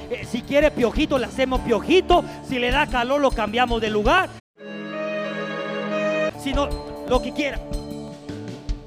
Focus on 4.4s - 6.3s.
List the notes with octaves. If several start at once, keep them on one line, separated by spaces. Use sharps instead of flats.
E3 G#3 D#4 G#4 C#5
D#5
C#5
D#5